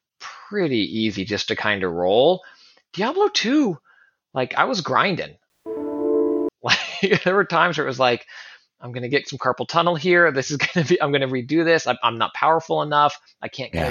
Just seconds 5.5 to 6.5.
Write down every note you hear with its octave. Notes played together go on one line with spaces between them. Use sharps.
E4 A4
D4
E4
F4
E4
A4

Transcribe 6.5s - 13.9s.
Like there were times where it was like, I'm gonna get some carpal tunnel here. This is gonna be I'm gonna redo this. I'm, I'm not powerful enough. I can't kind yeah.